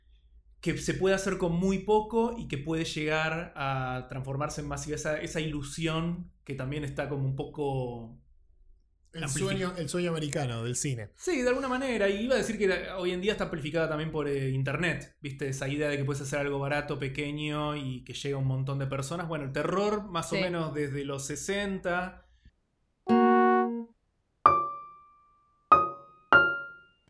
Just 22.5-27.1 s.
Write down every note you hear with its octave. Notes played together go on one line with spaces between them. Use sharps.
A#3 F#4
D6
D#6
F6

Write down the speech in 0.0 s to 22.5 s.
que se puede hacer con muy poco y que puede llegar a transformarse en masiva. Esa, esa ilusión que también está como un poco El sueño, el sueño americano del cine. Sí, de alguna manera. Y iba a decir que hoy en día está amplificada también por eh, internet. ¿Viste? Esa idea de que puedes hacer algo barato, pequeño y que llega a un montón de personas. Bueno, el terror, más o menos desde los 60,